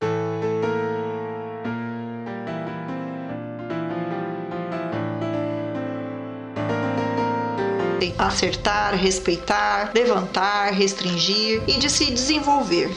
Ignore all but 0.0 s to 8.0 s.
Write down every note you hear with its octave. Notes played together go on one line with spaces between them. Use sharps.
A2 E3 A3 A4
A3 A4
A#3 A#4
A#2 A#3 A#4
G3 G4
E3 E4
E3 E4
C4
A#2 D4
F4
E3 E4
F3 F4
G3 G4
F3 F4
E3 E4
A2 E3 D4
E4
D4
C4
A2 E3 D4
A#3 A#4
C4
A#3 A#4
A#3 A#4
G3 G4
F3 F4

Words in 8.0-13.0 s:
acertar, respeitar, levantar, restringir e de se desenvolver.